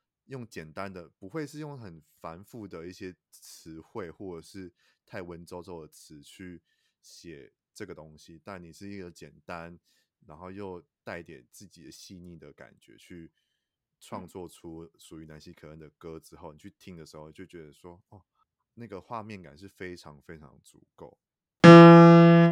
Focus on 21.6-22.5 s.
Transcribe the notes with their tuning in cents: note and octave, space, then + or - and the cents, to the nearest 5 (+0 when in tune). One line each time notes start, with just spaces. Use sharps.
E3 +40